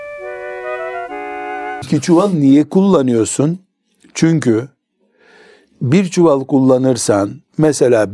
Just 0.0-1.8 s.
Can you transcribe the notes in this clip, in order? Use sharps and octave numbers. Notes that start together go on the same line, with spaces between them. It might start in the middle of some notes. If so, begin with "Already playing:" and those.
Already playing: D5
F#4 B4
D#5
E5
F5
D4 F4 G#4 F#5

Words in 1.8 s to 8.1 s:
iki çuval niye kullanıyorsun? Çünkü bir çuval kullanırsan mesela